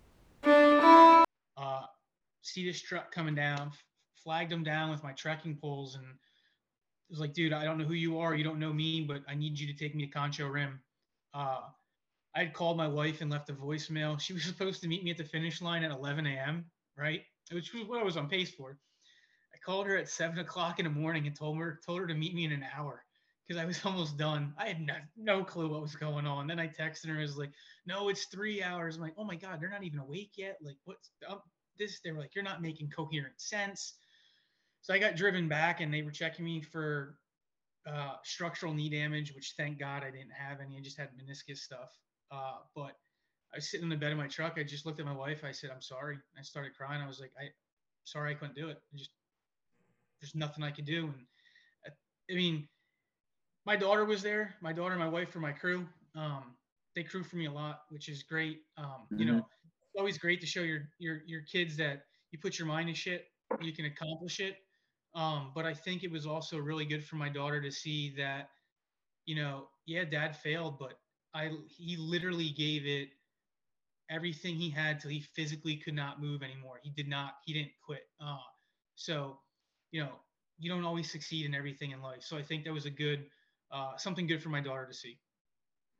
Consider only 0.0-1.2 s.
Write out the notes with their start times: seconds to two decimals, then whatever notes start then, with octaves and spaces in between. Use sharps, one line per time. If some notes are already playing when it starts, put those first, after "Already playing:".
0.44 D4
0.81 E4